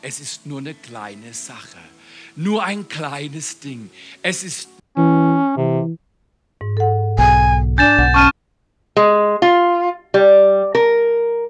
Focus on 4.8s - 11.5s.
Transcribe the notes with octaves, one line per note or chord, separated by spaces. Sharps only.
E3 C#4
C3 E3
G#2
A4 F#5
B1 G#5
D4 G#5 G6 A6 E7
B1 F#5
C#4 A5 C#6 F6 D#7
G#3
F4
G3
A#4